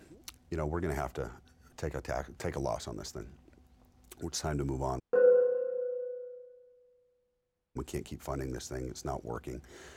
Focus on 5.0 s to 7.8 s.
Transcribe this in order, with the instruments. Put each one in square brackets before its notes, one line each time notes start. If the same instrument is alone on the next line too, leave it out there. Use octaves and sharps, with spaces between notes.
[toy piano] B4 C5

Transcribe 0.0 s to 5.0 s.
you know, we're going to have to take a ta- take a loss on this thing. It's time to move on.